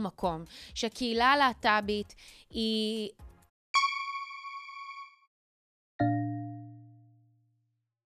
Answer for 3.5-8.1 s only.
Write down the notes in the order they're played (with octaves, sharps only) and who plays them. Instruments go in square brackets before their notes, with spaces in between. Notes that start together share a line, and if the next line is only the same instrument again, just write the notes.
[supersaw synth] C#6 D7
[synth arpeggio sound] A#2 D4 F5 A#6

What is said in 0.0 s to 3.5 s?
מקום שהקהילה הלהט"בית היא